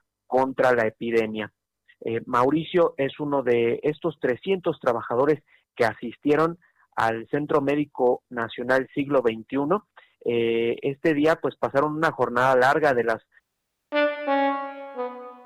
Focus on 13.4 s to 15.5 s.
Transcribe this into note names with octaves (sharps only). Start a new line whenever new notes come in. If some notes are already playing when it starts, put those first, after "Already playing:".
D4
C#4
B3